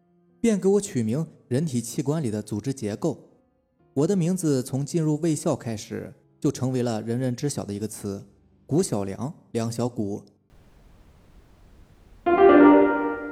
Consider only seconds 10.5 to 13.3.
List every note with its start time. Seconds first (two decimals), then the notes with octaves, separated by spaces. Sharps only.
12.26 F4
12.38 G4
12.49 D4
12.60 A#4